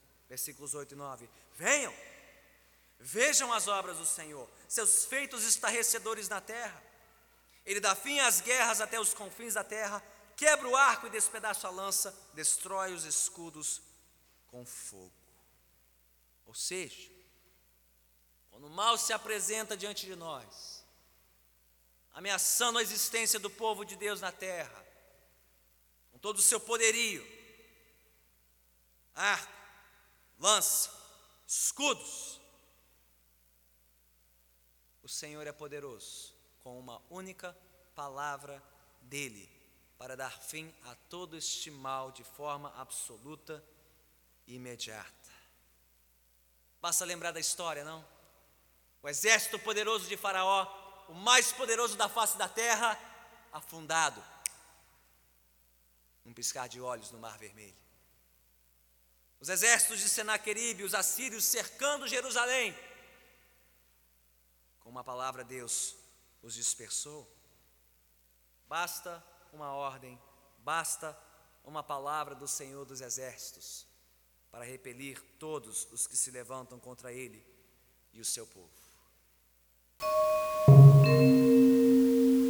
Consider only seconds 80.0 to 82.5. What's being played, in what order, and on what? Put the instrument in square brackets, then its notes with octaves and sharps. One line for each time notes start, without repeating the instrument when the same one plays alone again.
[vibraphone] D#5 C#6
[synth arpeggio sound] C#3
[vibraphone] C4 A#4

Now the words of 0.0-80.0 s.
Versículos 8 e 9. Venham, vejam as obras do Senhor, seus feitos estarrecedores na terra. Ele dá fim às guerras até os confins da terra, quebra o arco e despedaça a lança, destrói os escudos com fogo. Ou seja, quando o mal se apresenta diante de nós, ameaçando a existência do povo de Deus na terra, todo o seu poderio, arco, lança, escudos, o Senhor é poderoso com uma única palavra dele, para dar fim a todo este mal de forma absoluta e imediata. Basta lembrar da história, não? O exército poderoso de Faraó, o mais poderoso da face da terra, afundado num piscar de olhos no Mar Vermelho. Os exércitos de Senaqueribe, os assírios cercando Jerusalém. Com uma palavra, Deus os dispersou. Basta uma ordem, basta uma palavra do Senhor dos Exércitos para repelir todos os que se levantam contra ele e o seu povo.